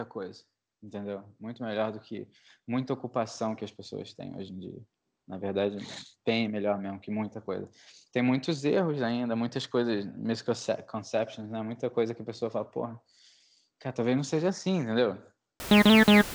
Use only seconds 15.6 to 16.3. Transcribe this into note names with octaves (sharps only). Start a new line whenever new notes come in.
G#3
G#3
A3
G#3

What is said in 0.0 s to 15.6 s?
coisa. Entendeu? Muito melhor do que muita ocupação que as pessoas têm hoje em dia. Na verdade, bem melhor mesmo que muita coisa. Tem muitos erros ainda, muitas coisas, misconceptions, né? Muita coisa que a pessoa fala, porra, cara, talvez não seja assim, entendeu?